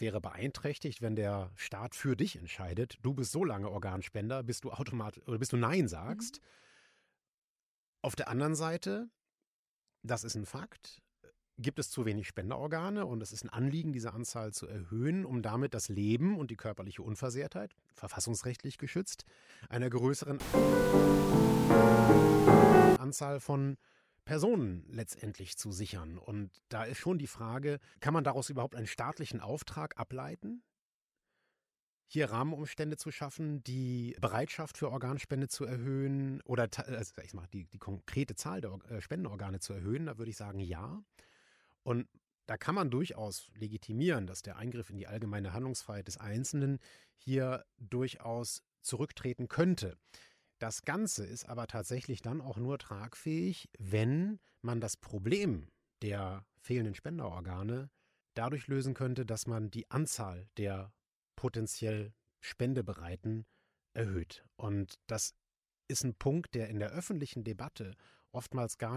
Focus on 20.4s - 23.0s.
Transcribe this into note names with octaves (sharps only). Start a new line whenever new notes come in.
D3 G3 A#3 C5
B4
D3 G3 A#3 B4
C3 E3 A3
A#2 F#3 A3 A#4
D#3 G#3
A2 E3 G3 A#3 G#4
G4
F#4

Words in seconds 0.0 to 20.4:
wäre beeinträchtigt, wenn der Staat für dich entscheidet, du bist so lange Organspender, bis du automatisch oder bis du Nein sagst. Mhm. Auf der anderen Seite, das ist ein Fakt, gibt es zu wenig Spenderorgane und es ist ein Anliegen, diese Anzahl zu erhöhen, um damit das Leben und die körperliche Unversehrtheit, verfassungsrechtlich geschützt, einer größeren